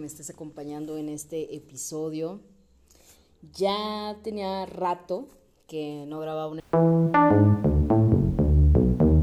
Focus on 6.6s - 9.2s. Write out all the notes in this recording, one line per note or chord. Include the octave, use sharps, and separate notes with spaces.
E3
D4
G#2
D2
A2
F#1
D2
B1
D#2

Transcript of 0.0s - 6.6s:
me estés acompañando en este episodio. Ya tenía rato que no grababa un